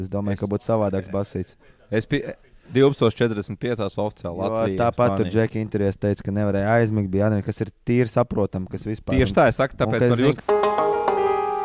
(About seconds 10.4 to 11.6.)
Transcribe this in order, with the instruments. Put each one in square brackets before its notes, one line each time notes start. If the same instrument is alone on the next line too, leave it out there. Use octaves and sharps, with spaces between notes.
[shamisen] G#3 [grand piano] G#4
[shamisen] G#3 [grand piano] G#4
[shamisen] D#3 [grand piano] A#4
[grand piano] A#4
[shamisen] G3 [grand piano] G#4
[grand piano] G4
G#4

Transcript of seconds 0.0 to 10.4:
Es domāju, Es- ka būtu savādāks basīts. Es pie 12.45. oficiāli Jo Latvijā. Tāpat tur. Džeki intervijās teica, ka nevarēja aizmigt. Bija jādara, kas ir tīri saprotami, kas vispār Tieši tā, es saku, tāpēc var jūs,